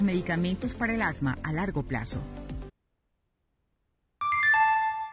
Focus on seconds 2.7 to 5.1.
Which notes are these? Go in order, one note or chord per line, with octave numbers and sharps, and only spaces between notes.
D6
C7
A6
A5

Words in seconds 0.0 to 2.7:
medicamentos para el asma a largo plazo.